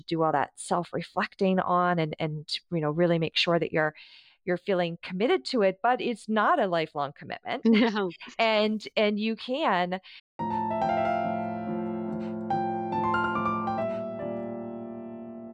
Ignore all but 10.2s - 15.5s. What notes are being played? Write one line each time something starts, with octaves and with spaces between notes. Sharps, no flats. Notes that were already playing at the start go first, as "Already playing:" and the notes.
A2 F3 A#5
A5
E5
A2 F3 G5
F5
E5
F5
A2 F3
A2 F3
A2 F3
A2 F3 G5
A2 F3 A5
C6
F6
F6
A2 F3 D6
D6
G5
A#2 G3 E5
A#2 G3 D5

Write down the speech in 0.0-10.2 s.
should do all that self-reflecting on and and you know really make sure that you're you're feeling committed to it but it's not a lifelong commitment no. and and you can